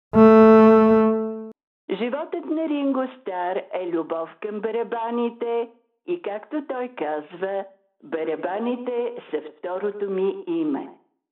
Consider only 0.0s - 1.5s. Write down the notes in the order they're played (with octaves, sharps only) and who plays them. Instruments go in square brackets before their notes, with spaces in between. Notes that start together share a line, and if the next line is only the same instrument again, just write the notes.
[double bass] A3